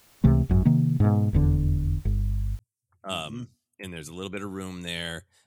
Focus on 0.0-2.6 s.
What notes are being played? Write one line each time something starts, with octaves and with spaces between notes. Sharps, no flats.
C#2 C3 E3 A3
G#1 F#2
C3 D#3 A#3
G#2 B2
F1 E2 D3
G1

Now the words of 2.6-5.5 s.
Um, mm-hmm. and there's a little bit of room there